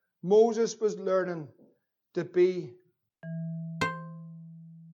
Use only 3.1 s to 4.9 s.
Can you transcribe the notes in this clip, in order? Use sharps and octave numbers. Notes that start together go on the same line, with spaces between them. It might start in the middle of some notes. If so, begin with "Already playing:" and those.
E3
C5